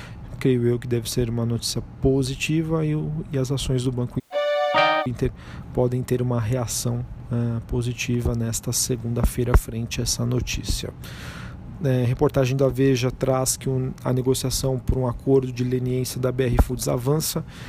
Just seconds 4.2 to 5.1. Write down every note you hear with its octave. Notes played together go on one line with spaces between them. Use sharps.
D5 F#5
D#4 D#5 G5